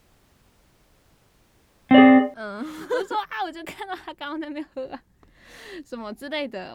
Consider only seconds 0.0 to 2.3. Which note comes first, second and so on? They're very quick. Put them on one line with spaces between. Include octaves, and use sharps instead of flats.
C4 D5 G#4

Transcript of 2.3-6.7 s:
嗯我说啊，我就看到他刚刚在那边喝啊，什么之类的。